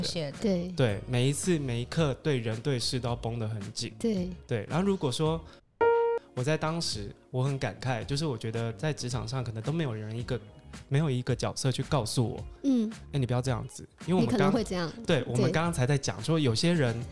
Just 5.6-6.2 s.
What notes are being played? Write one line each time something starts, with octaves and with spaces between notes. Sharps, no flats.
A#4